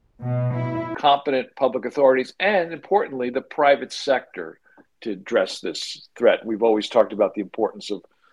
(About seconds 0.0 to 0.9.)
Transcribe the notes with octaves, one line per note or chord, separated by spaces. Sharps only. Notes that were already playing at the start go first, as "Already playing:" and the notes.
B2
E4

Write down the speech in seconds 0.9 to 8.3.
competent public authorities, and importantly, the private sector to address this threat. We've always talked about the importance of